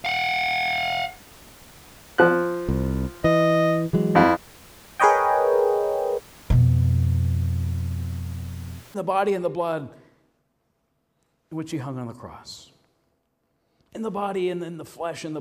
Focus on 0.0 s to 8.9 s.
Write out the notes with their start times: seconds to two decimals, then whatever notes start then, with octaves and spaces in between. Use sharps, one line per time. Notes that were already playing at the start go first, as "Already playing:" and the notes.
0.05 F5 F#5
2.18 F3 F#6
2.69 C2
3.24 E3 D#5
3.93 E3 F#3 G#3
4.15 F2 E4
5.00 G#4 A#4 B4 C#5 D#5 G5
6.50 F2 B2